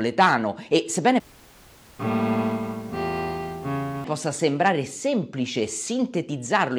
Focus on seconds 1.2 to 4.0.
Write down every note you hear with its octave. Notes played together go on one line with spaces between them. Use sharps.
A2 G3 A#3
E2 F4 G4
C#3